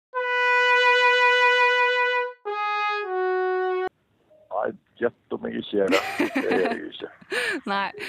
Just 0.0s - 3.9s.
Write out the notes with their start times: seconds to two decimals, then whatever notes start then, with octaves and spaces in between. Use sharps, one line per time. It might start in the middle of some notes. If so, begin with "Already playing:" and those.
0.15 B4
2.47 G#4
3.05 F#4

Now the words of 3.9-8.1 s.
Nei, gjett om jeg ikke gjør det. Det gjør jeg ikke. Nei,